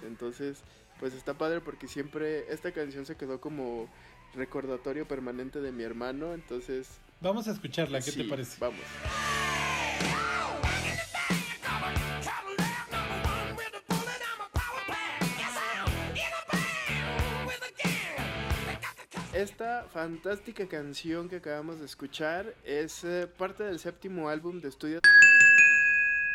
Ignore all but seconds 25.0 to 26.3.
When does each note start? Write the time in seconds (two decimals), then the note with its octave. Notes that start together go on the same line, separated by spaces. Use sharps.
25.04 G#6
25.22 E7
25.41 E7
25.58 D#7